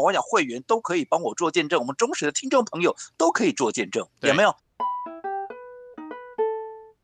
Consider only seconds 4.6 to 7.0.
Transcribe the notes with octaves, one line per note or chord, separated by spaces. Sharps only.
B5
E4
G4
B4
D#4
B4
A4